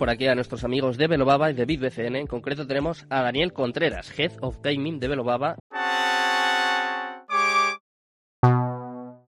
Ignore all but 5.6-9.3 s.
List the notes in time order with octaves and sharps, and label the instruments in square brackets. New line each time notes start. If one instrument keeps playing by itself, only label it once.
[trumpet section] C4 C#4 F#4 G#4 F#5 A5
G#3 G4 C#5 D6
[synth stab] B2